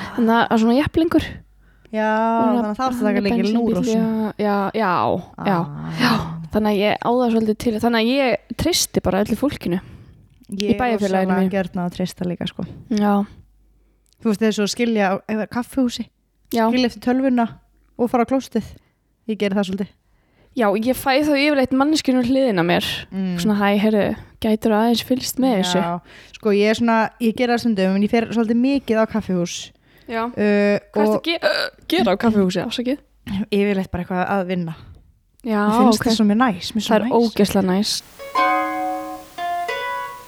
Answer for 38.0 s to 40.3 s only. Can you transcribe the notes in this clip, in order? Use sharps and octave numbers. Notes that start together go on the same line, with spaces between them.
C#5
D#4 C#5 F#5 C6
F4
B4 C#5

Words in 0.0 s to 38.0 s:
en það er svona jafnlingur já þannig að það er það líkil núr já, já, já, já, Ah. já. Þannig að ég á það svolítið til þannig að ég tristi bara öllu fólkinu Ég bæjarfélaginu mínu. er gjörna að treysta líka sko. Já, Þú veist þessu að skilja er kaffihúsi. Já, skilja eftir tölvuna og fara á klóstið Ég ger það svolítið. Já, ég fæ þá yfirleitt manneskinu hliðina mér. Mm. svona, hæ, herru, gætur aðeins fylgst með þessu? Já, sko ég er svona, ég ger það stundum en ég fer svolítið mikið á kaffihús Já, uh, hvað ertu og að ge gera á kaffehúsi, ásakið? yfirleitt bara eitthvað að vinna. Já, Mér finnst ok, það svo mjög næs, mér það er svo ógesla næs.